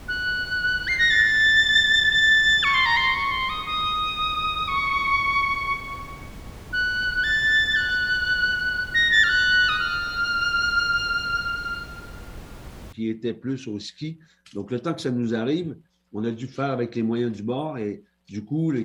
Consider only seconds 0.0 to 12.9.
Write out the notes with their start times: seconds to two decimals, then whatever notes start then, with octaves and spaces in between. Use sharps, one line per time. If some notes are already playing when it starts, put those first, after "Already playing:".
0.08 F#6
0.88 C7
0.98 A#6
1.10 A6
2.12 A6
2.64 C#6
2.74 C6
2.86 A#5
2.97 C6
3.14 C#6
3.31 C6
3.49 D#6
3.66 D#6
4.68 C#6
6.73 F#6
7.17 F#6
7.24 A6
7.76 F#6
8.94 A#6
9.11 A6
9.24 F6
9.29 F#6
9.69 D#6
9.79 F6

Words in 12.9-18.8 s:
qui était plus au ski. Donc, le temps que ça nous arrive, on a dû faire avec les moyens du bord, et du coup, les